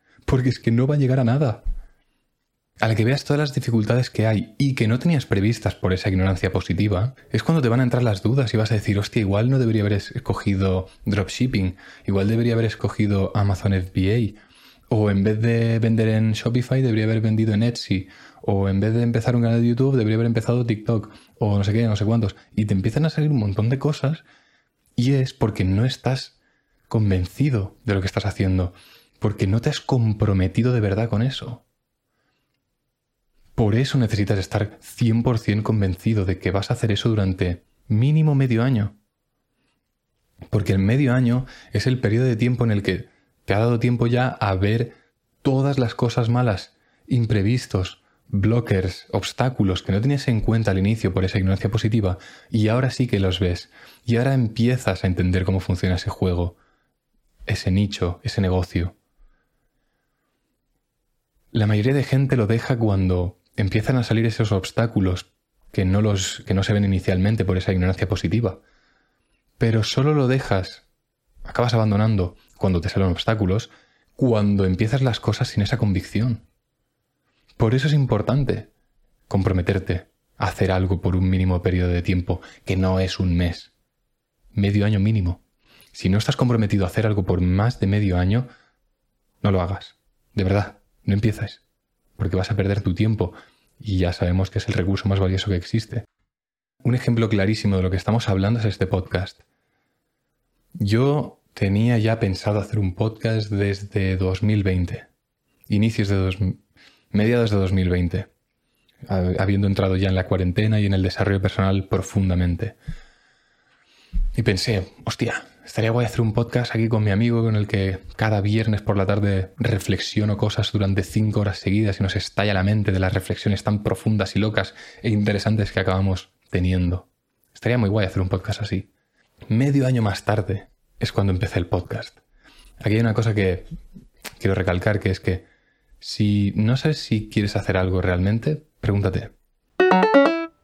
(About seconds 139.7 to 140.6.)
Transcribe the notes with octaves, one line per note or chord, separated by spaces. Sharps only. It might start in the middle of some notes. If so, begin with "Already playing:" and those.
F#4
F#3
A4
C#4
E4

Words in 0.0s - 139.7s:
porque es que no va a llegar a nada. A la que veas todas las dificultades que hay y que no tenías previstas por esa ignorancia positiva, es cuando te van a entrar las dudas y vas a decir, hostia, igual no debería haber escogido dropshipping, igual debería haber escogido Amazon FBA, o en vez de vender en Shopify, debería haber vendido en Etsy. O en vez de empezar un canal de YouTube, debería haber empezado TikTok. O no sé qué, no sé cuántos. Y te empiezan a salir un montón de cosas. Y es porque no estás convencido de lo que estás haciendo. Porque no te has comprometido de verdad con eso. Por eso necesitas estar 100% convencido de que vas a hacer eso durante mínimo medio año. Porque el medio año es el periodo de tiempo en el que te ha dado tiempo ya a ver todas las cosas malas, imprevistos, blockers, obstáculos que no tenías en cuenta al inicio por esa ignorancia positiva y ahora sí que los ves. Y ahora empiezas a entender cómo funciona ese juego, ese nicho, ese negocio. La mayoría de gente lo deja cuando empiezan a salir esos obstáculos que no, los, que no se ven inicialmente por esa ignorancia positiva. Pero solo lo dejas, acabas abandonando cuando te salen obstáculos, cuando empiezas las cosas sin esa convicción. Por eso es importante comprometerte a hacer algo por un mínimo periodo de tiempo, que no es un mes, medio año mínimo. Si no estás comprometido a hacer algo por más de medio año, no lo hagas. De verdad, no empieces, porque vas a perder tu tiempo y ya sabemos que es el recurso más valioso que existe. Un ejemplo clarísimo de lo que estamos hablando es este podcast. Yo tenía ya pensado hacer un podcast desde 2020, inicios de dos, mediados de 2020, habiendo entrado ya en la cuarentena y en el desarrollo personal profundamente. Y pensé, hostia, estaría guay hacer un podcast aquí con mi amigo con el que cada viernes por la tarde reflexiono cosas durante cinco horas seguidas y nos estalla la mente de las reflexiones tan profundas y locas e interesantes que acabamos teniendo. Estaría muy guay hacer un podcast así. Medio año más tarde es cuando empecé el podcast. Aquí hay una cosa que quiero recalcar que es que si no sabes si quieres hacer algo realmente, pregúntate,